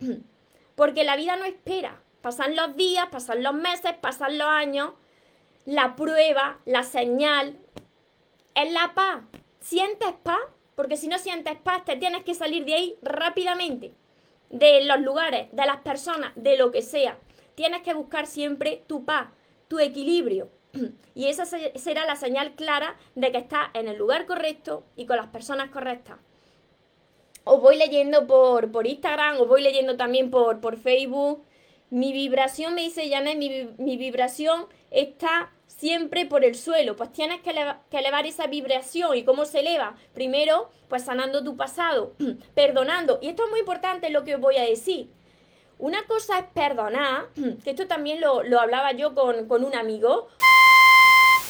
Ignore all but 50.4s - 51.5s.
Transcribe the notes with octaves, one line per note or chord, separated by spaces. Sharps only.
C6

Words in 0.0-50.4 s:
Porque la vida no espera. Pasan los días, pasan los meses, pasan los años. La prueba, la señal, es la paz. ¿Sientes paz? Porque si no sientes paz, te tienes que salir de ahí rápidamente. De los lugares, de las personas, de lo que sea. Tienes que buscar siempre tu paz, tu equilibrio. Y esa será la señal clara de que estás en el lugar correcto y con las personas correctas. Os voy leyendo por, por Instagram, os voy leyendo también por, por Facebook. Mi vibración, me dice Janet, mi, mi vibración está siempre por el suelo. Pues tienes que, elevar esa vibración. ¿Y cómo se eleva? Primero, pues sanando tu pasado, perdonando. Y esto es muy importante lo que os voy a decir. Una cosa es perdonar, que esto también lo, lo hablaba yo con, con un amigo.